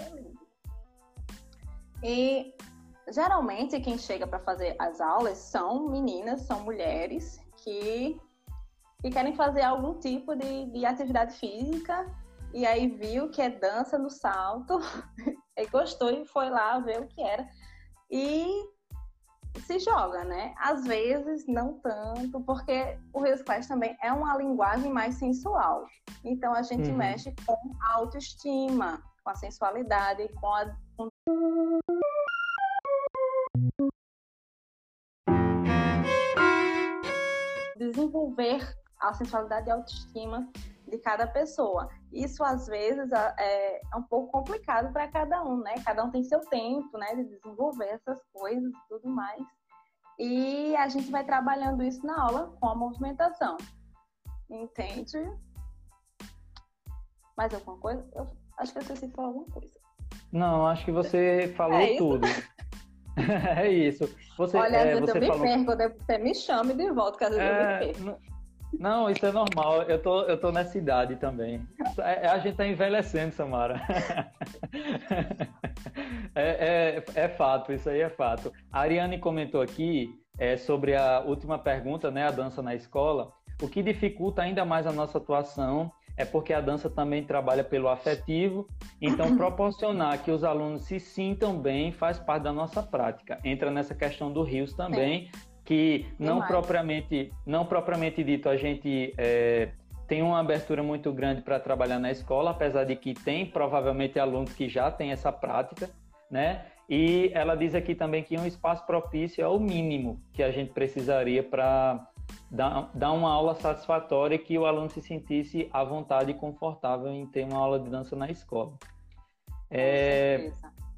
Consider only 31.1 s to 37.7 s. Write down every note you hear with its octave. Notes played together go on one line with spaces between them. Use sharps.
E4
F4
D5
F6
G5
C#5
C5
B2
C#4
F2 A2
E2 A#3
C5 C#5
E4 F#4 C6 F6
C#5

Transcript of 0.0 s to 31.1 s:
é lindo. E geralmente quem chega para fazer as aulas são meninas, são mulheres que que querem fazer algum tipo de, de atividade física e aí viu que é dança no salto e gostou e foi lá ver o que era e se joga, né? Às vezes não tanto, porque o Clash também é uma linguagem mais sensual. Então a gente uhum. mexe com a autoestima, com a sensualidade, com, a, com